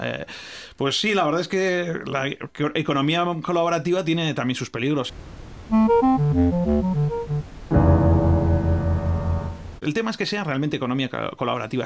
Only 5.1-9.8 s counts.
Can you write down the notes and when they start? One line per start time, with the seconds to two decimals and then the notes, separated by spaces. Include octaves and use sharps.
5.72 A3
5.88 A#4
6.02 C4
6.18 D3
6.33 F2
6.52 F3
6.65 D2
6.82 F#3
6.94 D3
7.10 A#4
7.28 D3
7.71 F1 E2 G#2 C#3 E3